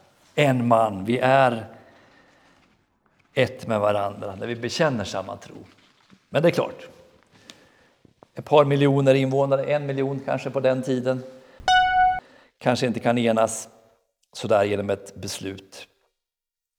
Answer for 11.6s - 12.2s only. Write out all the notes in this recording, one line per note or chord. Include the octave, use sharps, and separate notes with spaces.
F#5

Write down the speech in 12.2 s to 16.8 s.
kanske inte kan enas sådär genom ett beslut.